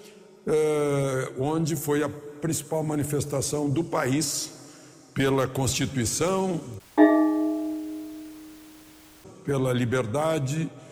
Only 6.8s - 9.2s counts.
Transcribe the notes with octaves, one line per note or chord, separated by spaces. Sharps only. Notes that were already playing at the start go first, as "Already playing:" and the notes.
D#4 G#4 D#5 E5 G#5